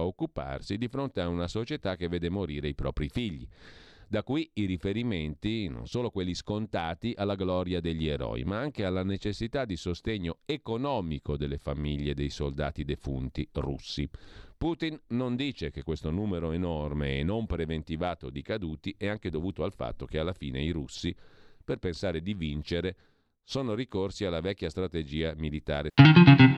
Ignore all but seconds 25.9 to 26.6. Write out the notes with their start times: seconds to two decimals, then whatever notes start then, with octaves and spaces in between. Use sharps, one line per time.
25.99 C#3
26.05 D#3
26.16 F3
26.27 C#3
26.40 C3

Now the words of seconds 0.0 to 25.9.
a occuparsi di fronte a una società che vede morire i propri figli. Da qui i riferimenti, non solo quelli scontati, alla gloria degli eroi, ma anche alla necessità di sostegno economico delle famiglie dei soldati defunti russi. Putin non dice che questo numero enorme e non preventivato di caduti è anche dovuto al fatto che alla fine i russi per pensare di vincere sono ricorsi alla vecchia strategia militare